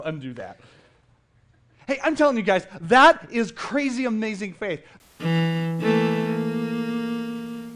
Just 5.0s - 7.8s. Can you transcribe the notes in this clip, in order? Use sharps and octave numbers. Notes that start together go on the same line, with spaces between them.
E3
E3 A3 A#3
A#3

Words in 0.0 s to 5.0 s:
of undo that. Hey, I'm telling you guys, that is crazy amazing faith.